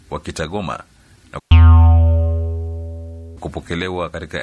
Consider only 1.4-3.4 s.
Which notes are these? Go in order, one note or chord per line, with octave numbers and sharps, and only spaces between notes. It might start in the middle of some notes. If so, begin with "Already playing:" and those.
E2